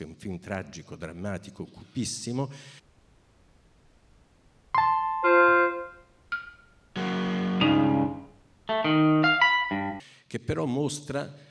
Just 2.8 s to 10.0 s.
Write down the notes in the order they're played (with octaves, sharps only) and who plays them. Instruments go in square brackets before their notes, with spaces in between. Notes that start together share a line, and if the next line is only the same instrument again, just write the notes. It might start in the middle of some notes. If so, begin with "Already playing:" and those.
[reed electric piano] A5 C6
[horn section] F4 C5
[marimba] F6
[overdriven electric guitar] F#3 A#3
[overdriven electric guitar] C#2 [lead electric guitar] G2 C#3 [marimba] D#4
[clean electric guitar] A3
D#3
F5
B5
G2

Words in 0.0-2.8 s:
è un film tragico, drammatico, cupissimo,